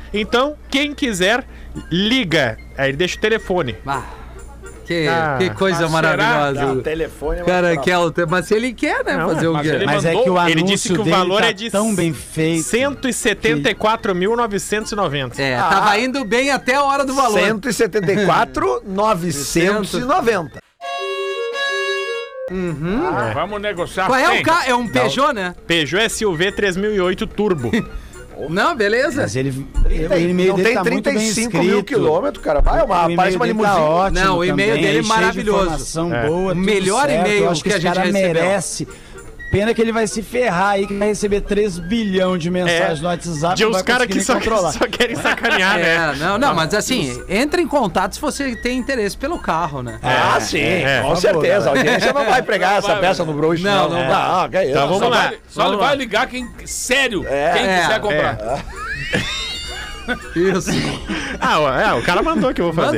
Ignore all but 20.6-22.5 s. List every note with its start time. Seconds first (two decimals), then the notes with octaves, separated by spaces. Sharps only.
20.82 C#5 F5
20.99 G4
21.17 G4
21.34 A#4
21.52 C#5 F5
21.70 G4
21.87 G4
22.05 A#4
22.22 C5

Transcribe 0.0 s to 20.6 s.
Então, quem quiser, liga. Aí deixa o telefone. Ah, Que, Ah, que coisa mas maravilhosa. Não, telefone é Cara, quer o te- mas se ele quer, né? Não, fazer o mas quê? ele Mas é mandou- que o anúncio ele disse que o dele valor tá é de tão bem feito. 174.990. É, Ah. tava indo bem até a hora do valor. 174, 990.